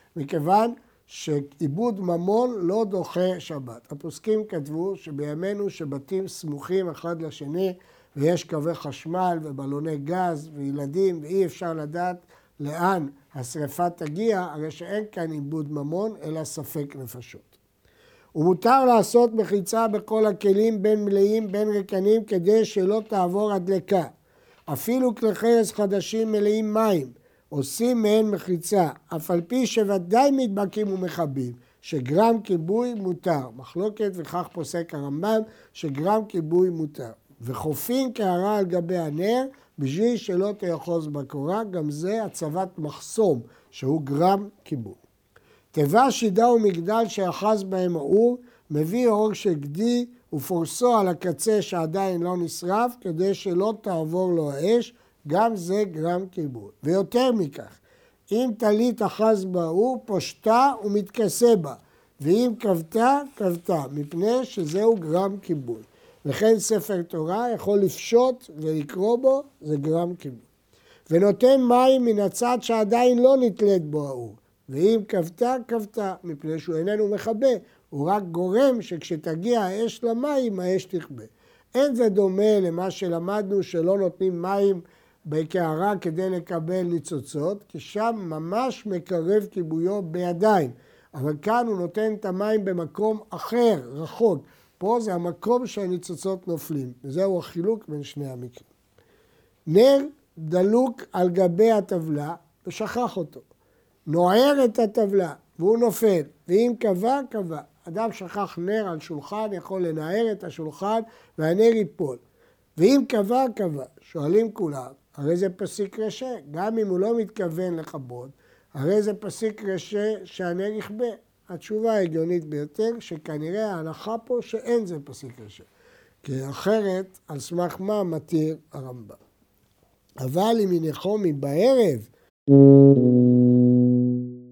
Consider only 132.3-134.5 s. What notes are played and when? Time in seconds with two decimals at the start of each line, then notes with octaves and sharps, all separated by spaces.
132.49 C#3
132.96 B2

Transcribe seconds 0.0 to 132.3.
מכיוון שעיבוד ממון לא דוחה שבת. הפוסקים כתבו שבימינו שבתים סמוכים אחד לשני ויש קווי חשמל ובלוני גז וילדים ואי אפשר לדעת לאן השרפה תגיע, הרי שאין כאן עיבוד ממון אלא ספק נפשות. ומותר לעשות מחיצה בכל הכלים בין מלאים בין ריקנים כדי שלא תעבור הדלקה. אפילו כלי חרס חדשים מלאים מים עושים מהן מחיצה, אף על פי שוודאי נדבקים ומכבים, שגרם כיבוי מותר. מחלוקת וכך פוסק הרמב"ם, שגרם כיבוי מותר. וחופין קערה על גבי הנר, בשביל שלא תאחוז בקורה, גם זה הצבת מחסום, שהוא גרם כיבוי. תיבה שידה ומגדל שאחז בהם האור, מביא אור של גדי ופורסו על הקצה שעדיין לא נשרף, כדי שלא תעבור לו האש, גם זה גרם כיבוי. ויותר מכך, אם טלית אחז בה הוא, פושטה ומתכסה בה, ואם כבתה, כבתה, מפני שזהו גרם כיבוי. וכן ספר תורה יכול לפשוט ולקרוא בו, זה גרם כיבוי. ונותן מים מן הצד שעדיין לא נתלית בו האור, ואם כבתה, כבתה, מפני שהוא איננו מכבה, הוא רק גורם שכשתגיע האש למים, האש תכבה. אין זה דומה למה שלמדנו שלא נותנים מים בקערה כדי לקבל ניצוצות, כי שם ממש מקרב כיבויו בידיים. אבל כאן הוא נותן את המים במקום אחר, רחוק. פה זה המקום שהניצוצות נופלים, וזהו החילוק בין שני המקרים. נר דלוק על גבי הטבלה ושכח אותו. נוער את הטבלה והוא נופל, ואם קבע, קבע. אדם שכח נר על שולחן, יכול לנער את השולחן והנר ייפול. ואם קבע, קבע. שואלים כולם, הרי זה פסיק רשע, גם אם הוא לא מתכוון לכבות, הרי זה פסיק רשע שהנר יכבה. התשובה ההגיונית ביותר, שכנראה ההנחה פה שאין זה פסיק רשע. כי אחרת, על סמך מה מתיר הרמב"ם. אבל אם הניחו מבערב,